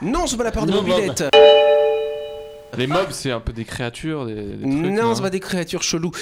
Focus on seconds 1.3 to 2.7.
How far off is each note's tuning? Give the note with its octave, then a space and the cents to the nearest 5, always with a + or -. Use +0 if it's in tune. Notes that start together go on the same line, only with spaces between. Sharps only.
A4 +0 D5 +0 G#5 -15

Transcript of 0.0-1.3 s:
Non, c'est pas la peur de Nomob. mobilette.